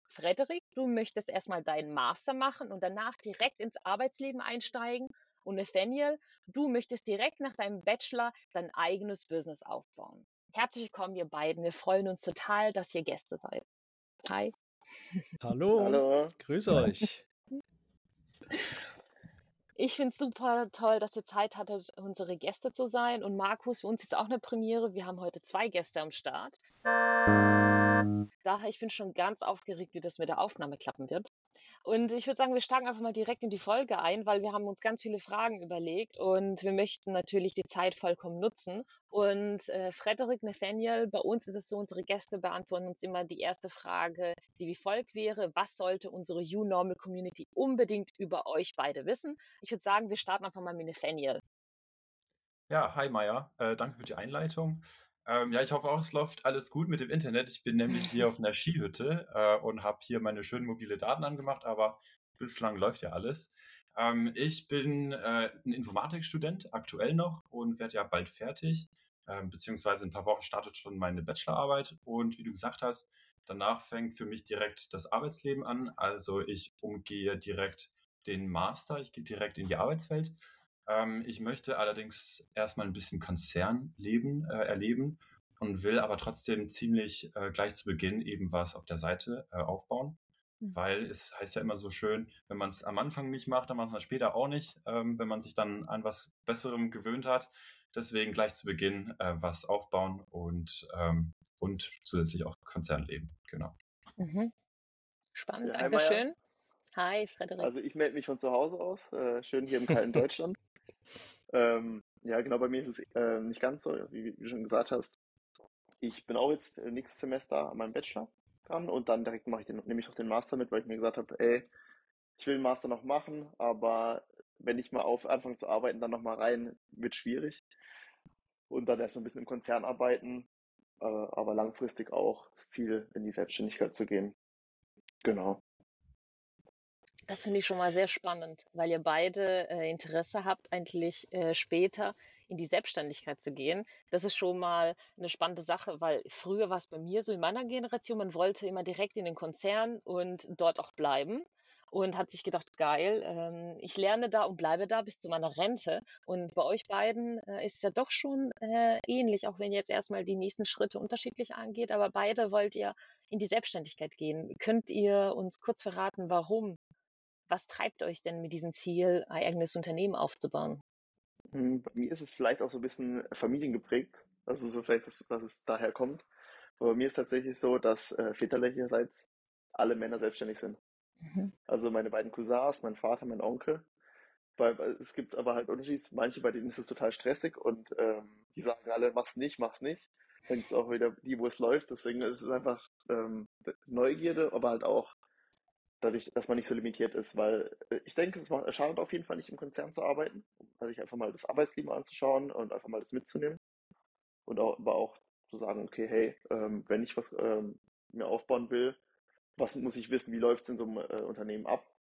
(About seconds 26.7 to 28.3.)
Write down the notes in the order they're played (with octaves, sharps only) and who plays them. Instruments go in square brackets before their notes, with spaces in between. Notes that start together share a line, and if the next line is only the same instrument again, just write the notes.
[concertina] A#3 C5 D5
[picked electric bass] G#2